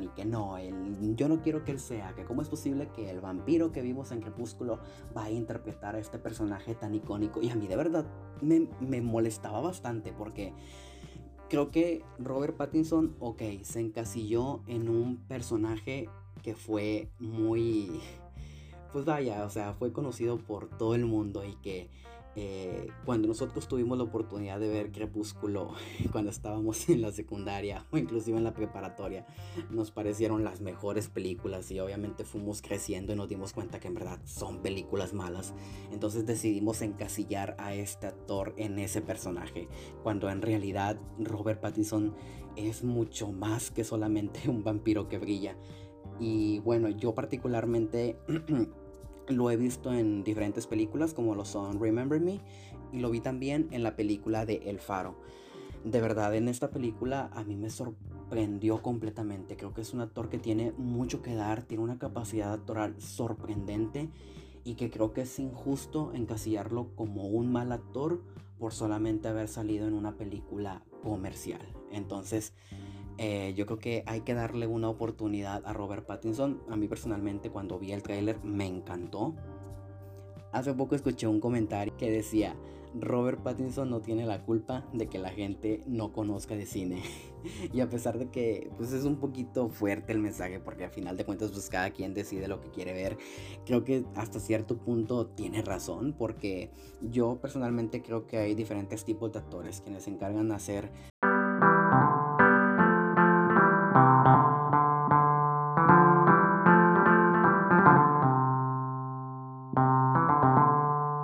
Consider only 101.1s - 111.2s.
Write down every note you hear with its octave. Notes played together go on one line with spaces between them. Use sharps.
G3 B3
E3 G3
C3
D3
G3 B3
F3 A3
F3 A3
A3
E3 G3
C3 E3
C3
D3
D3
D3
E3
D3 F3
E3 G3
F3 A3
G3
F3 A3
A3
E3 G3
F3
G3
D3 F3
D3
C3
C3
E3
D3
C3
D3